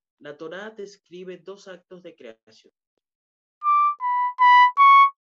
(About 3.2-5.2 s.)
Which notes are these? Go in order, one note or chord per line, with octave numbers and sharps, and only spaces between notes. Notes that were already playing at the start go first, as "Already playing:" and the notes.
D6
B5
B5
C#6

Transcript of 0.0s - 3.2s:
la Torá describe dos actos de creación.